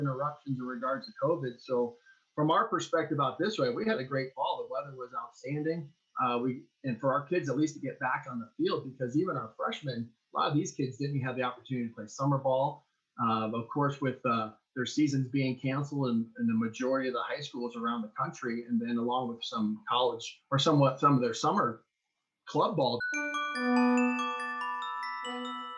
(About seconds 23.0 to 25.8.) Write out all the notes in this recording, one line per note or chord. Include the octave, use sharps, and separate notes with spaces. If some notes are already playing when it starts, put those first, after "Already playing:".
Already playing: F#6
D4 D7
D6
B3 A6
A5
E7
D6
A6
B5
E6
B6
B3 F#7
E6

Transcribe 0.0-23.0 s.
interruptions in regards to COVID. So from our perspective out this way, we had a great fall. The weather was outstanding. Uh, we and for our kids at least to get back on the field because even our freshmen, a lot of these kids didn't have the opportunity to play summer ball. Um, of course, with uh, their seasons being canceled in, in, the majority of the high schools around the country, and then along with some college or somewhat some of their summer club ball